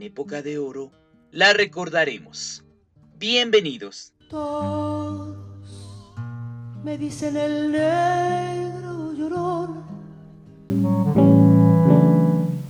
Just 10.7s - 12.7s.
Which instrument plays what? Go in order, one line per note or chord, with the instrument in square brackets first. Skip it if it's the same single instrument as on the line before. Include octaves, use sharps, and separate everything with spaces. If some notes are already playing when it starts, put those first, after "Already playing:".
Already playing: [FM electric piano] A2 G3 C#4
[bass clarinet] F#3
D3
[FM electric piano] A2 G3 C#4 [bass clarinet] E3
[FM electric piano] C#3 F#3 A3 D4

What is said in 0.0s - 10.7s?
época de oro, la recordaremos. Bienvenidos. Todos me dicen el negro llorón,